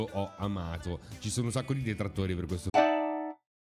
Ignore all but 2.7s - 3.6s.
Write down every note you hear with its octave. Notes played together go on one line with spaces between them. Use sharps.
D#4 D5 E5 F#5 A5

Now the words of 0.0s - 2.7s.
ho amato. Ci sono un sacco di detrattori per questo